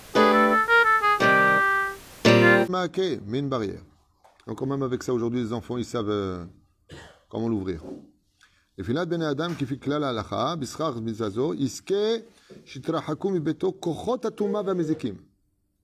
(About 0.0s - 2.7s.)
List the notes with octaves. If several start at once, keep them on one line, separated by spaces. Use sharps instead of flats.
A3 D4 G4 G#4 B4
A4
A4
A#4
A4
G#4
C3 D#3 G3 G4
A#2 G3 C4
F4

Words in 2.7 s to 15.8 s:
Maake, mets une barrière? Donc même avec ça, aujourd'hui, les enfants, ils savent euh, comment l'ouvrir. Et Ben Adam qui bizazo, iske shitrahaku mi beto kochot atuma mezekim.